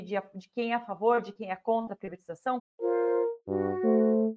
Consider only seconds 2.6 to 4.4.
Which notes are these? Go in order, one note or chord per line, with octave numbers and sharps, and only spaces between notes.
F4 A#4 C5 C#5
G2 F#4
A3 C5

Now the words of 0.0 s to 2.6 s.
de, de, quem é a favor, de quem é contra a privatização,